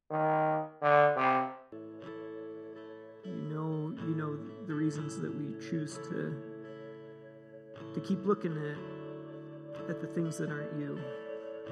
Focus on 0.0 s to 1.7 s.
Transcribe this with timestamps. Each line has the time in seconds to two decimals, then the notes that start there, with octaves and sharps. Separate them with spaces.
0.11 D#3
0.81 D3
1.16 C3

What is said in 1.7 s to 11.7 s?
You know, you know the reasons that we choose to, to keep looking at, at the things that aren't you